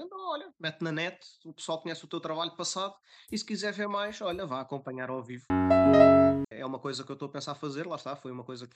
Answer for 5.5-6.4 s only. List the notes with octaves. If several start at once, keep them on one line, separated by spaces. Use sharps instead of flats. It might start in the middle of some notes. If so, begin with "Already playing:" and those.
Already playing: F#2
E5
C#3
D#5
E5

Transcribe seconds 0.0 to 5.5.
Então, olha, mete na net, o pessoal conhece o teu trabalho passado e se quiser ver mais, olha, vá acompanhar ao vivo.